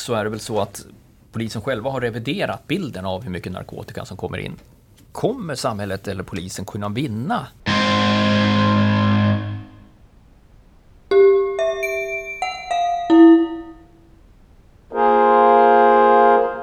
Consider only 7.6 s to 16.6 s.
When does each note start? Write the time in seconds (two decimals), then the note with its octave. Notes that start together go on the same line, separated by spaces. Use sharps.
7.67 G#2 C4
11.11 G4
11.59 E5
11.83 D7
12.42 F#5
12.71 F5
13.10 E4
14.93 A#3 F4 G#4 A#4 C5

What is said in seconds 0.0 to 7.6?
så är det väl så att polisen själva har reviderat bilden av hur mycket narkotika som kommer in. Kommer samhället eller polisen kunna vinna,